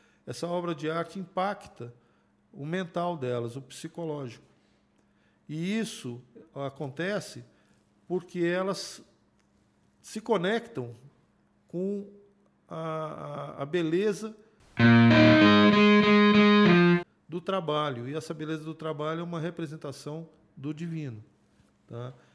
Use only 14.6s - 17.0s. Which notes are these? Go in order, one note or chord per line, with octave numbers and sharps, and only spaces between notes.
A#2
D#4
G#3
G#3
G#3
G#3
F3